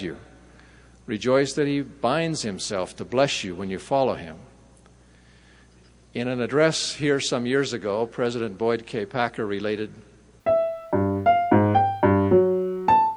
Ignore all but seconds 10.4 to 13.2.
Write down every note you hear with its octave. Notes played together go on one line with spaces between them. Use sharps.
E5
G2
F5
G#2
G5
G2
F#3
A5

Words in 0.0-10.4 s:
you. Rejoice that He binds Himself to bless you when you follow Him. In an address here some years ago, President Boyd K. Packer related